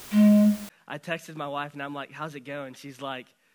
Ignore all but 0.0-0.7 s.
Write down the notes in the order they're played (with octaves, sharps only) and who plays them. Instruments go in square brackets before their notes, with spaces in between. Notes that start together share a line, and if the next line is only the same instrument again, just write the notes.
[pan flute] G#3